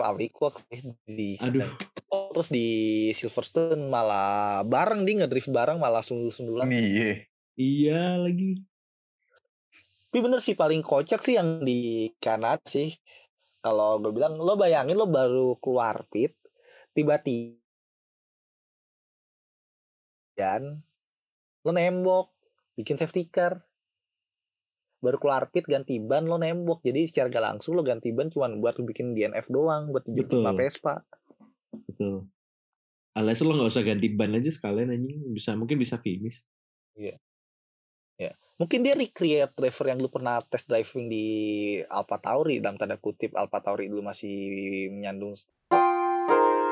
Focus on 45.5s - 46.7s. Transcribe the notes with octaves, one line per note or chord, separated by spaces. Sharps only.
F4 G5 C6 D#6
D#4 G#4 A#4 C5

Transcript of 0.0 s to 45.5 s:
awik di Aduh. terus di Silverstone malah bareng dia ngedrift bareng malah sundul-sundulan. Iya. Iya lagi. Tapi bener sih paling kocak sih yang di Kanada sih. Kalau gue bilang lo bayangin lo baru keluar pit tiba-tiba dan lo nembok bikin safety car baru keluar pit ganti ban lo nembok. Jadi secara gak langsung lo ganti ban cuma buat bikin DNF doang buat jemput Vespa. Betul. Alias lo nggak usah ganti ban aja sekalian anjing. Bisa mungkin bisa finish. Iya. Ya mungkin dia recreate driver yang lu pernah test driving di Alfa Tauri dalam tanda kutip Alfa Tauri dulu masih menyandung